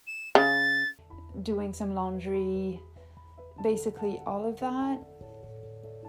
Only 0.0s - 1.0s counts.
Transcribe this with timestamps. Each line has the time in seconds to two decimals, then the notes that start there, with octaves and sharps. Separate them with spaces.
0.07 E7
0.35 C#3 A6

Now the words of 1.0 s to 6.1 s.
doing some laundry, basically all of that.